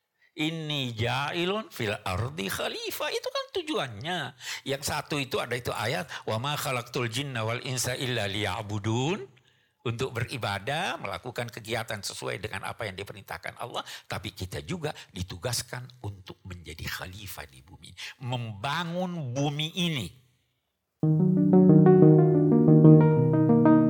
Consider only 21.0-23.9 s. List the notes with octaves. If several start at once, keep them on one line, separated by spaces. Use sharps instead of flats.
D#3
F#3
D4
F#3
D#3
F#4
D#3
F4
D4
A#3
D#3
D#3
A#4
B2
D#4
A#3
D#4